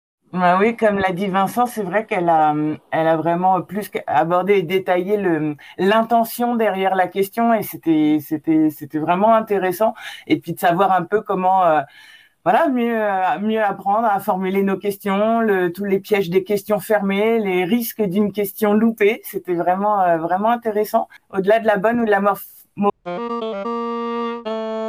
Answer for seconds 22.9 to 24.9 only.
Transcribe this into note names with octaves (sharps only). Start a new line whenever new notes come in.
F3
A#3
A#3
A3
G3
A#3
A3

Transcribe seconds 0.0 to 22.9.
Bah oui, comme l'a dit Vincent, c'est vrai qu'elle a, elle a vraiment plus abordé et détaillé le l'intention derrière la question et c'était, c'était, c'était vraiment intéressant. Et puis de savoir un peu comment, euh, voilà, mieux, mieux apprendre à formuler nos questions, tous les pièges des questions fermées, les risques d'une question loupée. C'était vraiment, euh, vraiment intéressant. Au-delà de la bonne ou de la mauvaise